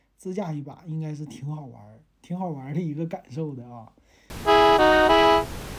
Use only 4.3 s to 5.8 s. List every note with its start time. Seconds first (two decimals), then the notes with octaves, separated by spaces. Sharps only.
4.47 E4 G#4
4.78 D#4 F#4
5.09 E4 G#4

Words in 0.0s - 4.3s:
自驾一把应该是挺好玩，挺好玩的一个感受的啊。